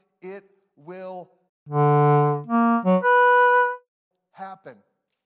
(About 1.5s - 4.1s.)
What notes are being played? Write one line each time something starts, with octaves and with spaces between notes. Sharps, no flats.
D3
A#3
F#3
B4